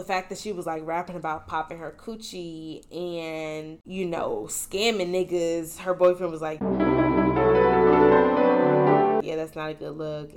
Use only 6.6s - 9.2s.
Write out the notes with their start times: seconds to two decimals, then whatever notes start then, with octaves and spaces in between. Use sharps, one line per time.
6.61 C2
6.80 E4
6.86 C3
6.98 E4
7.11 C2
7.17 E4
7.36 F#3 A4
7.55 B4
7.61 B3
7.73 A4
7.87 D4
7.93 A4
8.11 C4 C5
8.37 F#3 B4
8.62 D3
8.87 A3 G4